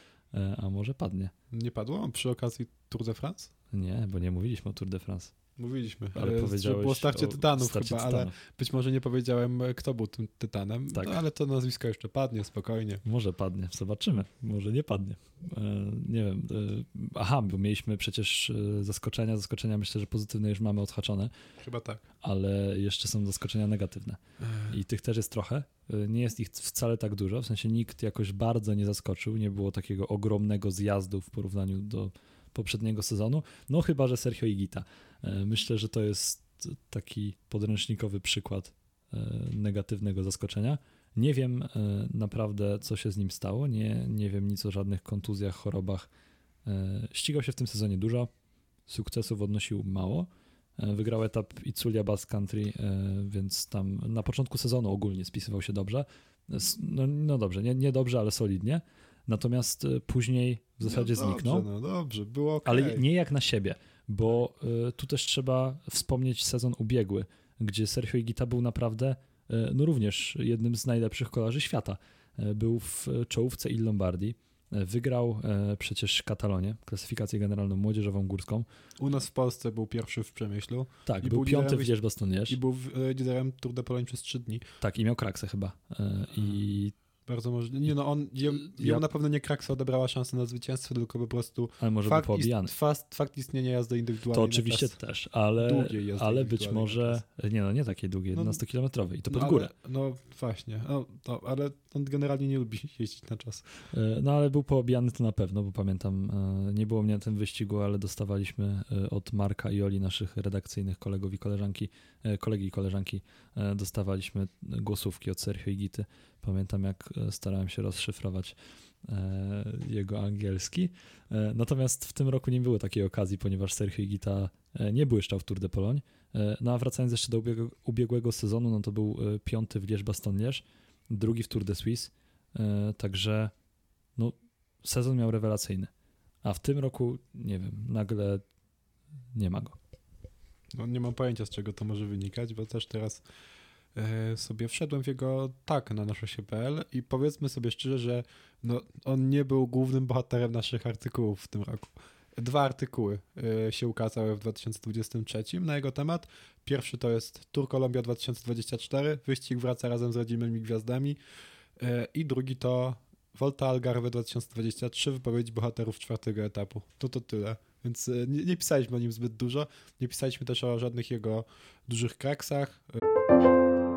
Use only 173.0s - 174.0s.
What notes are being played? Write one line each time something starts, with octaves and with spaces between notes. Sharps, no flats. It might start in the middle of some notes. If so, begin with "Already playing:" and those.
A4
C5
F2 F3 C4 D5
C5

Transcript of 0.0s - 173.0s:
e, a może padnie. Nie padło przy okazji Tour de France? Nie, bo nie mówiliśmy o Tour de France. Mówiliśmy, ale e, powiedziałeś było starcie tytanów starcie chyba, tytanów. ale być może nie powiedziałem, kto był tym tytanem, tak. no, ale to nazwisko jeszcze padnie, spokojnie. Może padnie, zobaczymy, może nie padnie. E, nie wiem, e, aha, bo mieliśmy przecież e, zaskoczenia, zaskoczenia myślę, że pozytywne już mamy odhaczone. Chyba tak. Ale jeszcze są zaskoczenia negatywne i tych też jest trochę. E, nie jest ich wcale tak dużo, w sensie nikt jakoś bardzo nie zaskoczył, nie było takiego ogromnego zjazdu w porównaniu do poprzedniego sezonu, no chyba, że Sergio Igita. E, myślę, że to jest taki podręcznikowy przykład e, negatywnego zaskoczenia. Nie wiem e, naprawdę, co się z nim stało, nie, nie wiem nic o żadnych kontuzjach, chorobach. Ścigał się w tym sezonie dużo, sukcesów odnosił mało. Wygrał etap Itzulia Bass Country, więc tam na początku sezonu ogólnie spisywał się dobrze. No, no dobrze, nie, nie dobrze, ale solidnie. Natomiast później w zasadzie no dobrze, zniknął. No dobrze, było okay. Ale nie jak na siebie, bo y, tu też trzeba wspomnieć sezon ubiegły, gdzie Sergio Igita był naprawdę y, no również jednym z najlepszych kolarzy świata. Y, był w czołówce Il Lombardii. Wygrał przecież Katalonię, klasyfikację generalną młodzieżową górską. U nas w Polsce był pierwszy w Przemyślu. Tak, był, był piąty w Wierzch Bastonierz. I był liderem Tour de Pologne przez trzy dni. Tak, i miał kraksę chyba. I bardzo możliwe. Nie no, on, ją, ja... na pewno nie Kraksa odebrała szansę na zwycięstwo, tylko po prostu ale może fakt, ist, fakt, fakt istnienia jazdy indywidualnej. To oczywiście też, ale, ale być może, nie no, nie takiej długiej, 11-kilometrowej i to pod no, górę. Ale, no właśnie, no, to, ale on generalnie nie lubi jeździć na czas. E, no ale był poobijany to na pewno, bo pamiętam, e, nie było mnie na tym wyścigu, ale dostawaliśmy e, od Marka i Oli, naszych redakcyjnych kolegów i koleżanki, kolegi i koleżanki, dostawaliśmy głosówki od Sergio Igity. Pamiętam, jak starałem się rozszyfrować e, jego angielski. E, natomiast w tym roku nie było takiej okazji, ponieważ Sergio Igita e, nie błyszczał w Tour de Pologne. No a wracając jeszcze do ubiegłego, sezonu, no to był piąty w Liège-Bastogne-Liège, drugi w Tour de Suisse, także no, sezon miał rewelacyjny. A w tym roku, nie wiem, nagle nie ma go. No, nie mam pojęcia, z czego to może wynikać, bo też teraz E, sobie wszedłem w jego tak na nasze się.pl i powiedzmy sobie szczerze, że no, on nie był głównym bohaterem naszych artykułów w tym roku. Dwa artykuły e, się ukazały w 2023 na jego temat. Pierwszy to jest Tour Columbia 2024, wyścig wraca razem z rodzimymi gwiazdami e, i drugi to Volta Algarve 2023, wypowiedź bohaterów czwartego etapu. To to tyle. Więc e, nie, nie, pisaliśmy o nim zbyt dużo. Nie pisaliśmy też o żadnych jego dużych kraksach,